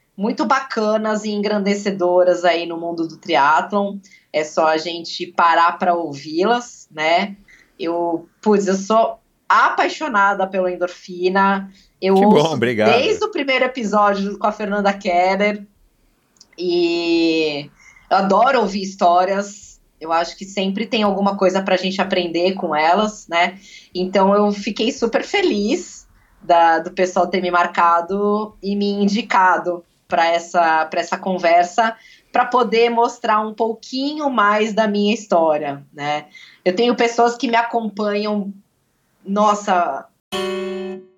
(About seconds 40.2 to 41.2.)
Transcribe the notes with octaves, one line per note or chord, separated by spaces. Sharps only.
G3 F#4 C6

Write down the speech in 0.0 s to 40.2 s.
muito bacanas e engrandecedoras aí no mundo do triatlon. É só a gente parar para ouvi-las, né? Eu, putz, eu sou apaixonada pela endorfina. Eu Que bom, obrigado. desde o primeiro episódio com a Fernanda Keller. E eu adoro ouvir histórias. Eu acho que sempre tem alguma coisa pra gente aprender com elas, né? Então eu fiquei super feliz da- do pessoal ter me marcado e me indicado para essa, pra essa conversa para poder mostrar um pouquinho mais da minha história, né? Eu tenho pessoas que me acompanham, nossa,